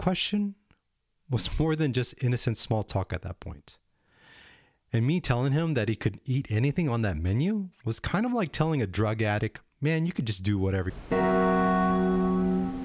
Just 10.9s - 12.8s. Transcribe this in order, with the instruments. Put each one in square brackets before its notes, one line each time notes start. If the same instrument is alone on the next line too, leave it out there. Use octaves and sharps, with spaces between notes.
[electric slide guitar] F#3 E5 [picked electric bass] C4 [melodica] F#4 [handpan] A#4